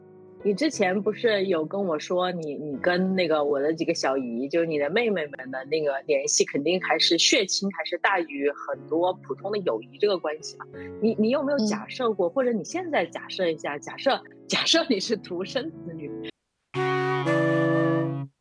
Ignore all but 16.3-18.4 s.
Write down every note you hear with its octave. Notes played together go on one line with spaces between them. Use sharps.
C#3 F#4
E3 D5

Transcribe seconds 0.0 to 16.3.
你之前不是有跟我说，你你跟那个我的几个小姨，就是你的妹妹们的那个联系，肯定还是血亲，还是大于很多普通的友谊这个关系嘛？你你有没有假设过，或者你现在假设一下，假设假设你是独生子女，